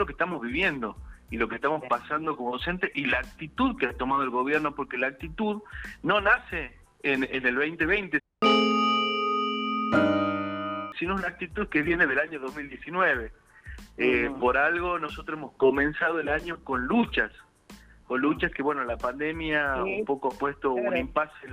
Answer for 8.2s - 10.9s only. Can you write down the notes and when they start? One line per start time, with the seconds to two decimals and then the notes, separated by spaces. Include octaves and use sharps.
8.42 A3 C4 G#4 D#6 D7 F#7
9.92 G2 D#4 F6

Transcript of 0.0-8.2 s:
lo que estamos viviendo y lo que estamos pasando como docentes y la actitud que ha tomado el gobierno, porque la actitud no nace en, el 2020,